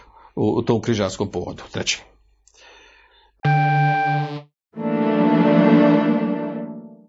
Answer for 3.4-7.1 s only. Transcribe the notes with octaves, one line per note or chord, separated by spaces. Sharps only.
D3 G5
E3 F#3 A3 A#3 D4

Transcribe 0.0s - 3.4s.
u, u tom križarskom pohodu. Treći.